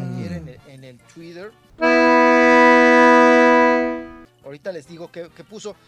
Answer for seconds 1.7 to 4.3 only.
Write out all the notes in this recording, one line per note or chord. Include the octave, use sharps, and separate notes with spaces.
B3 E4